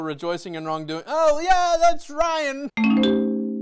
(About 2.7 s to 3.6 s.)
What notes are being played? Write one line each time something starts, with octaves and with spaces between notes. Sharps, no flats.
A3
C#4
D#4
C5
G4